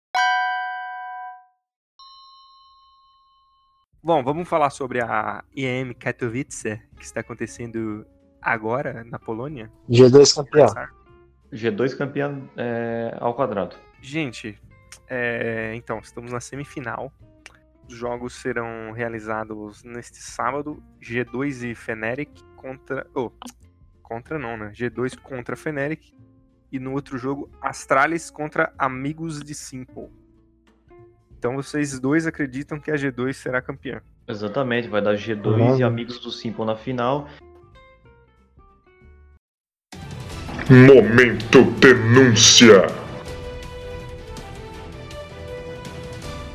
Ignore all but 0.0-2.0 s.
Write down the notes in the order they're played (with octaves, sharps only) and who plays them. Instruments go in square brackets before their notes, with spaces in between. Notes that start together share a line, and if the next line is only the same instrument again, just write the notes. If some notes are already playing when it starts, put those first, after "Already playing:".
[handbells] F#5 B5 G6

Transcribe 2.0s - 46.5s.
Bom, vamos falar sobre a EM Katowice, que está acontecendo agora na Polônia. G2 campeão. G2 campeão é, ao quadrado. Gente, é, então, estamos na semifinal. Os jogos serão realizados neste sábado. G2 e Fnatic contra. Oh, contra não, né? G2 contra Fnatic. E no outro jogo, Astralis contra Amigos de Simple. Então vocês dois acreditam que a G2 será campeã. Exatamente, vai dar G2 e Provável. amigos do Simple na final. Momento Denúncia.